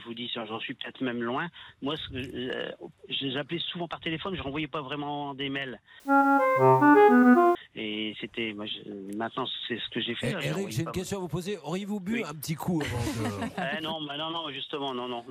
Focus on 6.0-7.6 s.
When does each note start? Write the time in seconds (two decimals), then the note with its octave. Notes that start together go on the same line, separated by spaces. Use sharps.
6.08 C#4
6.22 C#4
6.38 C5
6.58 C3
6.81 D4
6.95 G#4
7.09 B3
7.24 B3
7.35 F4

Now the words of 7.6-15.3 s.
et c'était. Maintenant, c'est ce que j'ai fait. Eh, Eric, j'ai une question à vous poser. Auriez-vous bu Oui. un petit coup avant de... Eh non, bah non, non, justement, non, non.